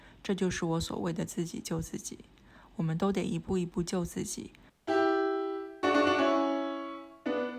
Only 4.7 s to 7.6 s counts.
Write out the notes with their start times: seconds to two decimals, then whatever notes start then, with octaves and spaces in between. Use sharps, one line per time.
4.87 E4 G4
5.83 D4 F#4
5.95 D4 F#4
6.07 D4 F#4
6.18 C#4 E4
7.26 B3 D4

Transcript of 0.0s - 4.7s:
这就是我所谓的自己救自己。我们都得一步一步救自己。